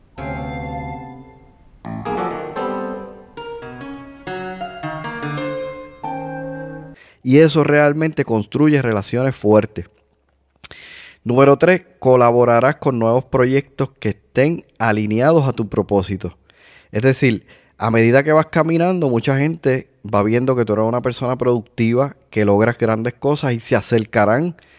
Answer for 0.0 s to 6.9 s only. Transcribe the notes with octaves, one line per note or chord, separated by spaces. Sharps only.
D2 C3 B3 C#4 G4 F5 A5
A1
B1 A#3 G#4
F3 F#4 A4 D5
D#3
G3 B3 C4 A4 C5
A#4
B2
C#4
F#3
F5
D#3
A#3
D3
C5
D#3 C#4 C5 G5 A5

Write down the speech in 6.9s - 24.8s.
Y eso realmente construye relaciones fuertes. Número tres, colaborarás con nuevos proyectos que estén alineados a tu propósito. Es decir, a medida que vas caminando, mucha gente va viendo que tú eres una persona productiva, que logras grandes cosas y se acercarán